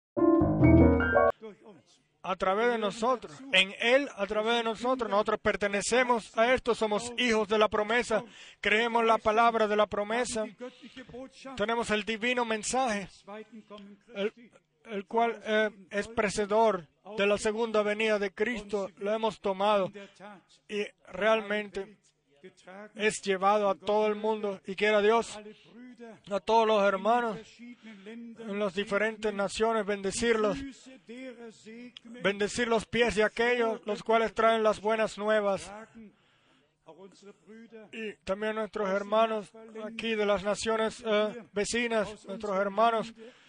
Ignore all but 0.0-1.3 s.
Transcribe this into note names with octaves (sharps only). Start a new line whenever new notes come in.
D4 E4 F4
G#1
E1 E2 D#4 E5 C#7
B3 C#4 A#4
F6 G6
A#4 C#5 D5 E5 F#5 C#6